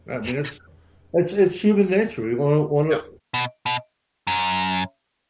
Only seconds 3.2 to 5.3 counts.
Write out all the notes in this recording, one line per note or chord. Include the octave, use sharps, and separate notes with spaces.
B2
B2
F#2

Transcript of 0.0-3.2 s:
I mean, it's it's it's human nature. We want to want to, yeah.